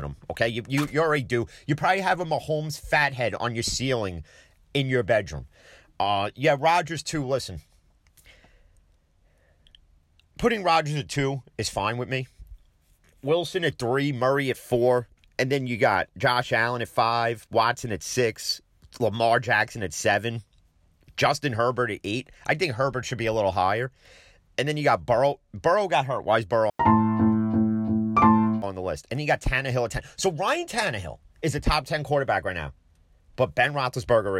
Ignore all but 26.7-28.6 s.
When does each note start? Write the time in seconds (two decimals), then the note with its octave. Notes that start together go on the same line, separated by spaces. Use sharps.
26.79 A#5
26.85 A2 A5 C6
27.19 A2
27.54 A2
27.88 A2
28.17 D6
28.22 A2 A5 C6